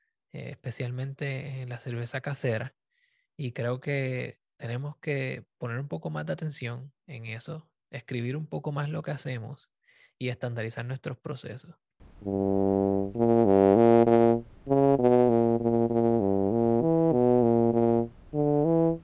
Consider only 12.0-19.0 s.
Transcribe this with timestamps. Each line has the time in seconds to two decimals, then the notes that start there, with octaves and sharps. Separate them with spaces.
12.24 G2
13.16 A#2
13.46 G2
13.76 A#2
14.07 A#2
14.68 C#3
14.99 B2
15.29 A#2
15.60 A#2
15.90 A#2
16.20 G2
16.51 A#2
16.81 E3
17.12 B2
17.42 A#2
17.73 A#2
18.34 D3
18.65 E3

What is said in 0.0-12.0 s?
eh, especialmente en la cerveza casera. Y creo que tenemos que poner un poco más de atención en eso, escribir un poco más lo que hacemos y estandarizar nuestros procesos.